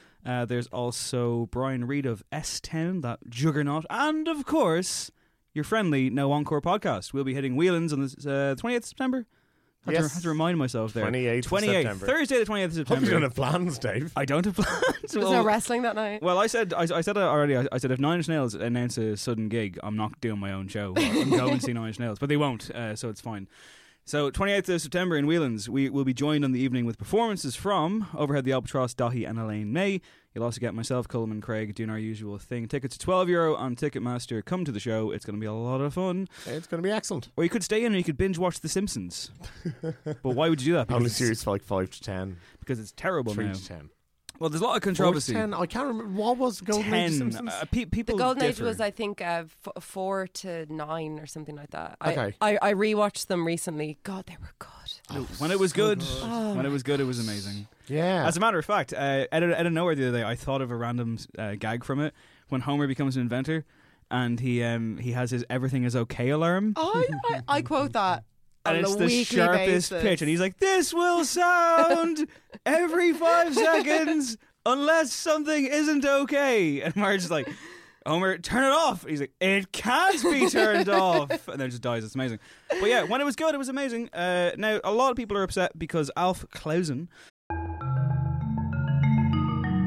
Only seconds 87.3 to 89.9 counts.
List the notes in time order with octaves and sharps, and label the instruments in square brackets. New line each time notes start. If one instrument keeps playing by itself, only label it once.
[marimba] E2
E2
C3
D#3
E2
E2
A3
F2
C#3
E3
A3
F2
D#4
A#2
F#3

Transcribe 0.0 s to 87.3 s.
Uh, there's also Brian Reed of S-Town, that juggernaut. And of course, your friendly No Encore podcast. We'll be hitting Whelan's on the uh, 20th of September. I to, Yes. had to remind myself there. 28th of 28th, September. Thursday the 28th of Hope you don't have plans, Dave. I don't have plans. There's no wrestling that night. Well, I said I, I said it already. I, I said if Nine Inch Nails announce a sudden gig, I'm not doing my own show. I'm going to see Nine Inch Nails, but they won't, uh, so it's fine. So 28th of September in Whelan's, we will be joined on the evening with performances from Overhead the Albatross, Daithí and Elaine Mai. You'll also get myself, Coleman Craig, doing our usual thing. Tickets are 12 euro on Ticketmaster. Come to the show. It's going to be a lot of fun. It's going to be excellent. Or you could stay in and you could binge watch The Simpsons. but why would you do that? Only Because- series for like 5 to 10. Because it's terrible 3 now. to 10. Well, there's a lot of controversy. 10. I can't remember. What was Golden Age 10. Simpsons? Uh, pe- people The golden age was, I think, uh, f- four to nine or something like that. Okay. I, I, I rewatched them recently. God, they were good. when it was good, Oh when it was good, it was amazing. yeah. As a matter of fact, uh, out, of, out of nowhere the other day, I thought of a random uh, gag from it when Homer becomes an inventor and he um, he has his "everything is okay" alarm. I, I, I quote that. And it's the sharpest basis. pitch, and he's like, "This will sound every five seconds unless something isn't okay." And Marge's like, "Homer, turn it off." He's like, "It can't be turned off," and then it just dies. It's amazing. But yeah, when it was good, it was amazing. Uh, now a lot of people are upset because Alf Clausen,